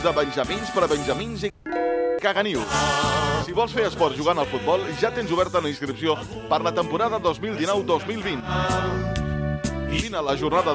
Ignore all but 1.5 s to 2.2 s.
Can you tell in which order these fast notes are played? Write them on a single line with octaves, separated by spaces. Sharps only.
D#4 F4 F5 B4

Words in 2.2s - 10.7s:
caganius. Si vols fer esport jugant al futbol, ja tens oberta la inscripció per la temporada 2019-2020. Vine a la jornada